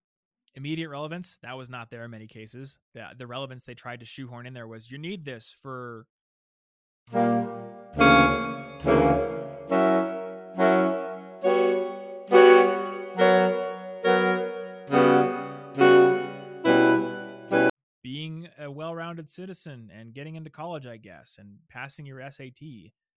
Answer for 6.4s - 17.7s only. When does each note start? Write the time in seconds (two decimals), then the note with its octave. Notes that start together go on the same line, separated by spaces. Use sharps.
7.10 A#2 G3 A#3
7.96 D2 C#3 E3 A#3 C#4
8.83 D2 C#3 E3 A#3 C#4
9.70 F#3 C#4 E4 A#4 E5
10.57 F#3 C#4 E4 A#4 E5
11.44 G3 B3 F#4 C#5
12.31 G3 B3 F#4 C#5
13.17 F#3 B3 F#4 A#4 C#5
14.04 F#3 B3 F#4 A#4 C#5
14.90 C#3 G3 B3 F#4
15.78 C#3 G3 B3 F#4
16.64 B2 G3 C#4 E4 B4
17.51 B2 G3 C#4 E4 B4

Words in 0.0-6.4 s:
Immediate relevance, that was not there in many cases. The, the relevance they tried to shoehorn in there was you need this for